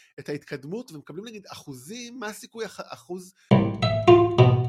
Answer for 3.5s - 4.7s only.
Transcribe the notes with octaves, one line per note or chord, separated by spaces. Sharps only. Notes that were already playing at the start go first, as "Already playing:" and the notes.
C2
E5
F4
B2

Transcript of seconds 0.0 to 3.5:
את ההתקדמות, ומקבלים נגיד אחוזים, מה הסיכוי, אחוז